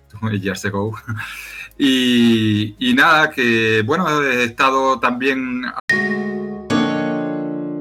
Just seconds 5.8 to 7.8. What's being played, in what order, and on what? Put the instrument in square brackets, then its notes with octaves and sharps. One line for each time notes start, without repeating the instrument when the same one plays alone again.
[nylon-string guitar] D2 G#3 F#4 [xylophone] A#6
[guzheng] D3 C#5 D#5 [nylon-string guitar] F3 A#3 C4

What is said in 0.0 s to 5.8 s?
years ago. Y, y, nada, que bueno, he estado también